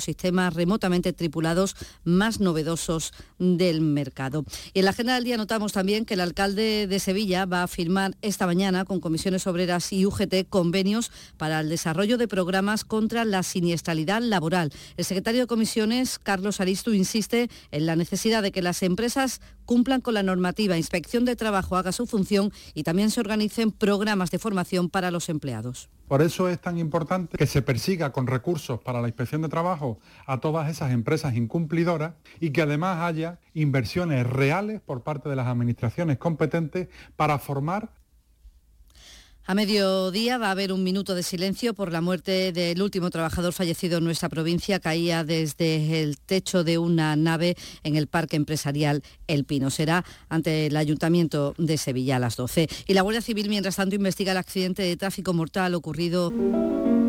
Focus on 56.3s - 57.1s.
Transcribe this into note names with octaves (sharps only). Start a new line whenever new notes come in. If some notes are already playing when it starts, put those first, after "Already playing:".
Already playing: A#3
G3
E4
C#4
A#3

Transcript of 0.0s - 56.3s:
sistemas remotamente tripulados más novedosos del mercado. Y en la agenda del día notamos también que el alcalde de Sevilla va a firmar esta mañana con comisiones obreras y UGT convenios para el desarrollo de programas contra la siniestralidad laboral. El secretario de comisiones, Carlos Aristu, insiste en la necesidad de que las empresas cumplan con la normativa, inspección de trabajo haga su función y también se organicen programas de formación para los empleados. Por eso es tan importante que se persiga con recursos para la inspección de trabajo a todas esas empresas incumplidoras y que además haya inversiones reales por parte de las administraciones competentes para formar A mediodía va a haber un minuto de silencio por la muerte del último trabajador fallecido en nuestra provincia. Caía desde el techo de una nave en el Parque Empresarial El Pino. Será ante el Ayuntamiento de Sevilla a las 12. Y la Guardia Civil, mientras tanto, investiga el accidente de tráfico mortal ocurrido